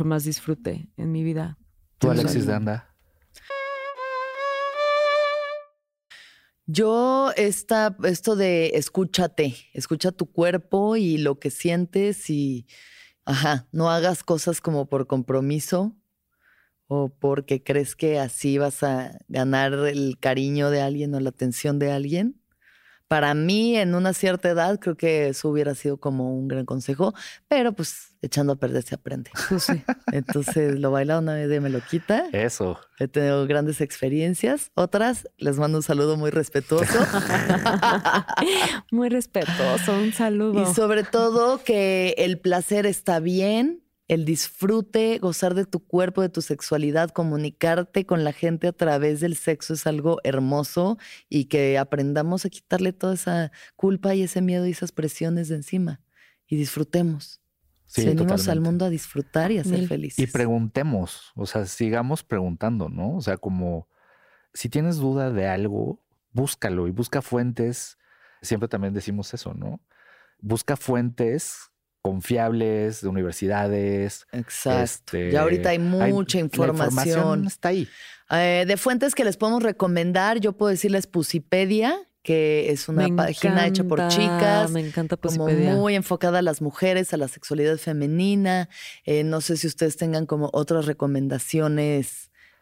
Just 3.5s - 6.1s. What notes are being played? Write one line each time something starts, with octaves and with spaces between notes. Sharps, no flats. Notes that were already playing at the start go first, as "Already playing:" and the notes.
Already playing: C#5
C5
C#5
D5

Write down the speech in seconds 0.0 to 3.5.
más disfrute en mi vida. ¿Tú, Alexis Danda?